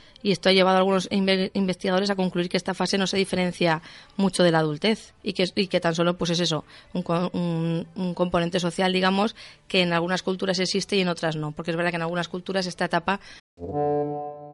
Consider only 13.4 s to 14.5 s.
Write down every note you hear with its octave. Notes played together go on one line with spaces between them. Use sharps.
F2
G2
D3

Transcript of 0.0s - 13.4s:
Y esto ha llevado a algunos inve- investigadores a concluir que esta fase no se diferencia mucho de la adultez y que, tan solo pues es eso, un- un componente social, digamos, que en algunas culturas existe y en otras no. Porque es verdad que en algunas culturas esta etapa,